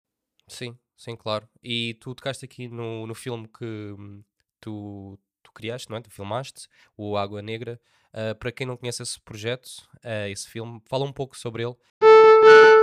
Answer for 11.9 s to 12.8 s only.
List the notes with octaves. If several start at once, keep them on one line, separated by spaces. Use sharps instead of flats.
A4
A4 F#6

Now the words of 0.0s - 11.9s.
Sim, sim, claro. E tu tocaste aqui no, no filme que hum, tu, tu criaste, não é? Tu filmaste, o Água Negra. Uh, para quem não conhece esse projeto, uh, esse filme, fala um pouco sobre ele